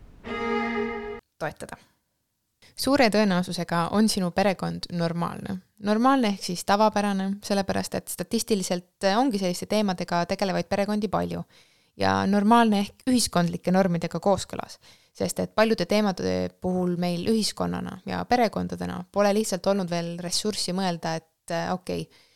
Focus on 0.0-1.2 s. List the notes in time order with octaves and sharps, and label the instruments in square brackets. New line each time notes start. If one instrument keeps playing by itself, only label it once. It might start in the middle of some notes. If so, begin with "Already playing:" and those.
[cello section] A#3 G#4